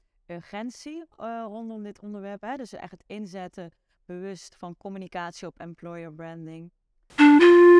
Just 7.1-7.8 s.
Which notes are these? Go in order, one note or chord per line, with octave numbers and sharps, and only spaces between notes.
D4
F4